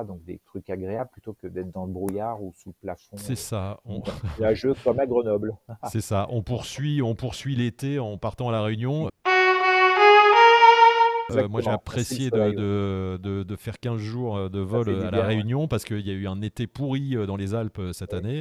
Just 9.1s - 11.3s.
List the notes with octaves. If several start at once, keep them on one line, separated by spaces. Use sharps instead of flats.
F#4
F#4
G#4
A#4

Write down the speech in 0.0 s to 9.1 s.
Donc des trucs agréables plutôt que d'être dans le brouillard ou sous le plafond. C'est ça. On... jeu comme à Grenoble. C'est ça. On poursuit, on poursuit l'été en partant à la Réunion.